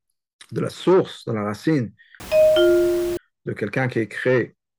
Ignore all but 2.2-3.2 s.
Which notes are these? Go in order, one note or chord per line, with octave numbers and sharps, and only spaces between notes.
D#5
F4